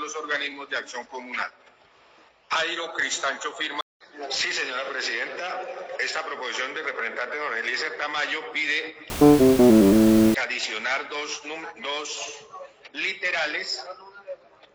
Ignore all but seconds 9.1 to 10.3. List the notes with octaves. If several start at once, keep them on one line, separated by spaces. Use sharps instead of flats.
D3
C3
B2
A2
G2
A2